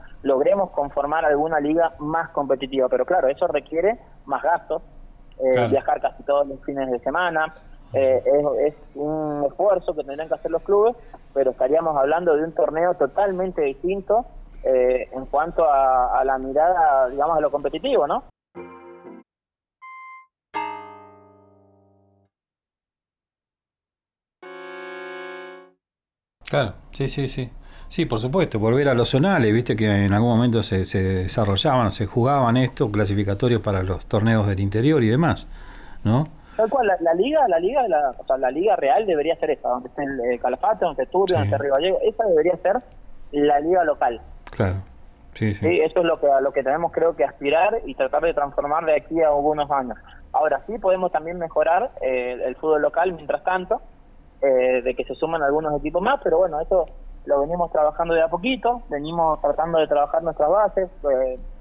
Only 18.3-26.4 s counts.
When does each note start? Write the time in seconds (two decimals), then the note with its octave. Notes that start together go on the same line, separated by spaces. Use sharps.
18.55 F2 F3 C4 A#4 C6 D7
19.04 F#3 A#3 C4 E4
19.82 C6
20.54 G2 D#4 G#4 A5 A#5
24.43 F3 C#4 F#4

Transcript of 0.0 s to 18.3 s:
logremos conformar alguna liga más competitiva. Pero claro, eso requiere más gastos, eh, viajar casi todos los fines de semana, eh, es, un esfuerzo que tendrían que hacer los clubes, pero estaríamos hablando de un torneo totalmente distinto eh, en cuanto a, la mirada, digamos, a lo competitivo, ¿no?